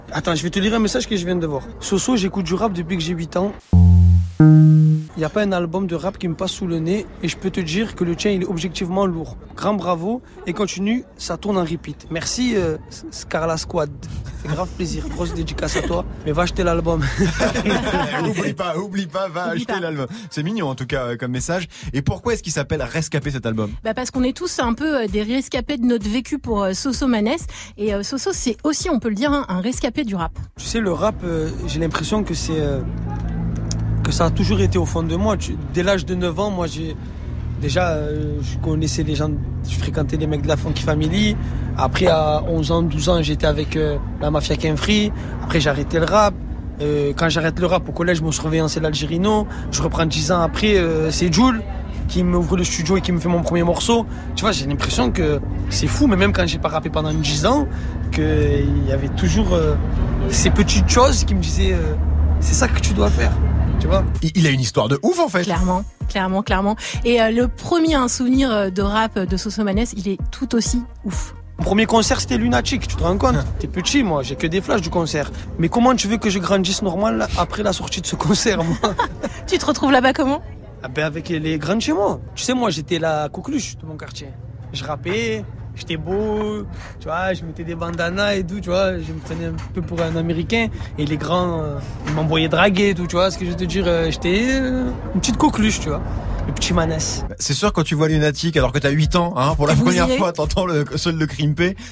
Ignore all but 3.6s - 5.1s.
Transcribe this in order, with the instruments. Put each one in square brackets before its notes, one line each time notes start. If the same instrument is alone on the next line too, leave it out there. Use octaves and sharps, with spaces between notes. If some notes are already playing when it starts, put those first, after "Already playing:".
[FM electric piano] F2
D#3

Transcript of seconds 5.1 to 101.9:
Il n'y a pas un album de rap qui me passe sous le nez, et je peux te dire que le tien, il est objectivement lourd. Grand bravo, et continue, ça tourne en repeat. Merci, euh, Scarla Squad. Ça fait grave plaisir. Grosse dédicace à toi, mais va acheter l'album. oublie pas, oublie pas, va Oublie acheter l'album. C'est mignon en tout cas euh, comme message. Et pourquoi est-ce qu'il s'appelle Rescapé cet album? Bah parce qu'on est tous un peu euh, des rescapés de notre vécu pour Soso Manès. Et Soso, c'est aussi, on peut le dire, hein, un rescapé du rap. Tu sais, le rap, euh, j'ai l'impression que c'est. euh, que ça a toujours été au fond de moi. Dès l'âge de 9 ans, moi, j'ai. Déjà, euh, je connaissais les gens, je fréquentais les mecs de la Funky Family. Après, à 11 ans, 12 ans, j'étais avec la Mafia Free. Après, j'ai arrêté le rap. Quand j'arrête le rap au collège, mon surveillant, c'est l'Algérino. Je reprends 10 ans après, c'est Jules qui m'ouvre le studio et qui me fait mon premier morceau. Tu vois, j'ai l'impression que c'est fou, mais même quand j'ai pas rappé pendant 10 ans, qu'il y avait toujours ces petites choses qui me disaient euh, c'est ça que tu dois faire. Tu vois Il a une histoire de ouf en fait. Clairement, clairement, clairement. Et euh, le premier un souvenir euh, de rap de Soso Manès, il est tout aussi ouf. Mon premier concert, c'était Lunatic, tu te rends compte? T'es petit, moi, j'ai que des flashs du concert. Mais comment tu veux que je grandisse normal après la sortie de ce concert, moi? Tu te retrouves là-bas comment? Ah ben avec les grands chez moi. Tu sais, moi, j'étais la coqueluche de mon quartier. Je rappais, j'étais beau, tu vois, je mettais des bandanas et tout, tu vois, je me prenais un peu pour un Américain. Et les grands, euh, ils m'envoyaient draguer et tout, tu vois, ce que je veux te dire, euh, j'étais euh, une petite coqueluche, tu vois. Le petit manès. Bah, C'est sûr quand tu vois Lunatic alors que t'as 8 ans, hein, pour la Vous première fois t'entends le seul de Crimpé,